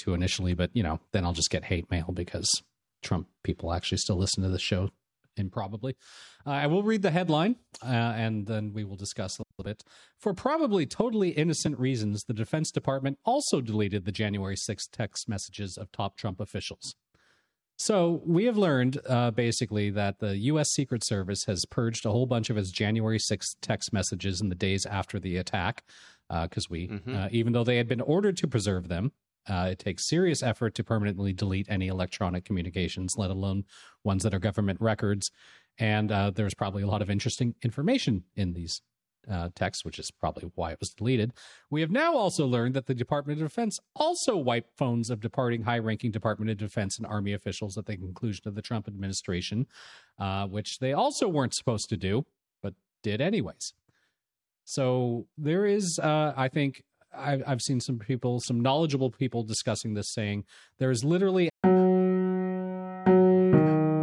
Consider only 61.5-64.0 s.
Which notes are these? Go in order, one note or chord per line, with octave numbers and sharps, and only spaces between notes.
F#3
F#3
D#3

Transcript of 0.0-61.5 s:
to initially, but you know, then I'll just get hate mail because Trump people actually still listen to the show. Improbably, uh, I will read the headline uh, and then we will discuss a little bit. For probably totally innocent reasons, the Defense Department also deleted the January 6th text messages of top Trump officials. So we have learned uh, basically that the U.S. Secret Service has purged a whole bunch of its January 6th text messages in the days after the attack, because we, uh, even though they had been ordered to preserve them, uh, it takes serious effort to permanently delete any electronic communications, let alone ones that are government records. And uh, there's probably a lot of interesting information in these uh, texts, which is probably why it was deleted. We have now also learned that the Department of Defense also wiped phones of departing high ranking Department of Defense and Army officials at the conclusion of the Trump administration, uh, which they also weren't supposed to do, but did anyways. So there is, uh, I think, I've, I've seen some people, some knowledgeable people discussing this, saying there is literally